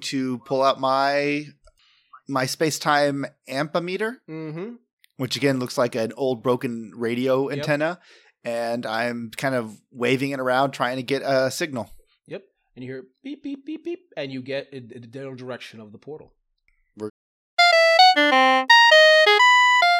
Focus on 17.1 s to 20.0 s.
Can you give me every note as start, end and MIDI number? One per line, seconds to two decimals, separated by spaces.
17.59 17.71 77
17.72 17.94 76
17.99 18.10 78
18.16 18.27 62
18.31 18.59 60
18.70 18.90 82
18.91 19.25 75
19.26 19.37 68
19.39 19.79 83
19.82 19.98 77